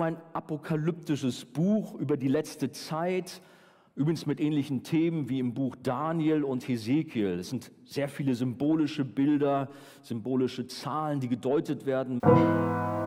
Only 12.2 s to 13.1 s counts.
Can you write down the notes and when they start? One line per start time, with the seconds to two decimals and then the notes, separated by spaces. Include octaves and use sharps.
12.23 G#2 E3 B3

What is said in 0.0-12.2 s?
ein apokalyptisches Buch über die letzte Zeit, übrigens mit ähnlichen Themen wie im Buch Daniel und Hesekiel. Es sind sehr viele symbolische Bilder, symbolische Zahlen, die gedeutet werden